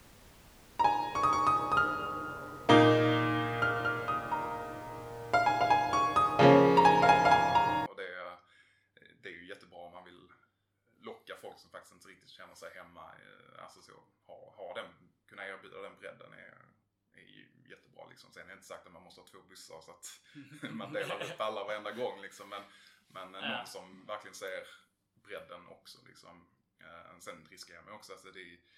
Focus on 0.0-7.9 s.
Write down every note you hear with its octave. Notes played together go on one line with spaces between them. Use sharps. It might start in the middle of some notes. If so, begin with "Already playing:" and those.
A#5
G#5
C#6
D#6
C#6
D#6
D#6
F6
A#2 A#3 D#4
F6
F6
D#6
A#5
F5
G#5
F5
G#5
C#6
D#6
C#3 F3 A#3 C#4
A#5
G#5
F5
G#5
F5
G#5
A#5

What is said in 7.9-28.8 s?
Och det, det är ju jättebra om man vill locka folk som faktiskt inte riktigt känner sig hemma. eh, Alltså så, ha, ha den, kunna erbjuda den bredden är, är jättebra liksom. Sen är det inte sagt att man måste ha två bussar så att man delar upp alla varenda gång liksom. Men, men Ja. någon som verkligen ser bredden också liksom. Eh, Sen riskerar jag mig också, alltså det